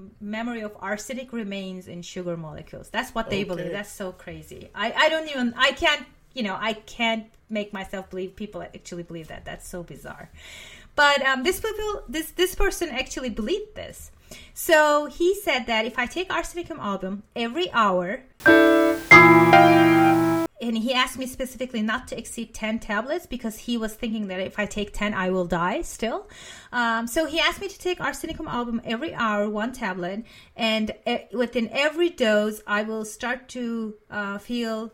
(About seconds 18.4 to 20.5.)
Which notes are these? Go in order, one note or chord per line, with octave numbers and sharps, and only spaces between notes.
D4 E4 A4 G6
A#2 E3 E4 D6 D#6 C7
D#5 F5 G5